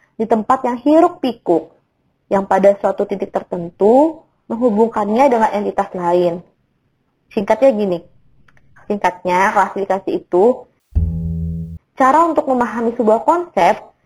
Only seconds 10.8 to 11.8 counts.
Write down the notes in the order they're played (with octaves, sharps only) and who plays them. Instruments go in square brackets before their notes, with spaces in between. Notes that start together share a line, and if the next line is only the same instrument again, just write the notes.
[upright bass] E2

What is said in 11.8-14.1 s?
cara untuk memahami sebuah konsep